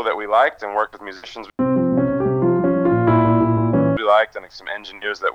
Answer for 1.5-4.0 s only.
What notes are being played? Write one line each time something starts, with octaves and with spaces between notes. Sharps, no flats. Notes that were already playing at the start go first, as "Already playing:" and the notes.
C3 C4
F3 C4
C3
C#4
C3
G4
C3
F3 F4
F3
C#4
F3
F4
A#2
A#2 E4
A#2
A#2
A#2
E3 C#4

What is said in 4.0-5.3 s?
we liked and some engineers that